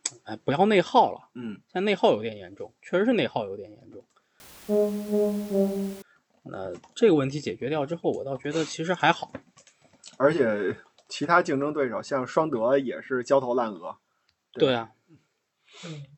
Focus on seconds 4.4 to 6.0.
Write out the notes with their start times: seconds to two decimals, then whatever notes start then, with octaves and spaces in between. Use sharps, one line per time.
4.69 G#3
5.10 G#3
5.51 G3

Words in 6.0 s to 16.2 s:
那这个问题解决掉之后，我倒觉得其实还好。而且其他竞争对手像双德也是焦头烂额。对对啊，嗯